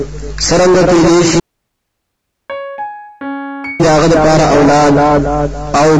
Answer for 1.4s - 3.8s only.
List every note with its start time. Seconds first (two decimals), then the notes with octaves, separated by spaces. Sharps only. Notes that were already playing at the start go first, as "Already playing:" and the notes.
2.50 C#5
2.78 G#5
3.21 C#4
3.64 C#7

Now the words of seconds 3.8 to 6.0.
داغه د پاره أولاد أو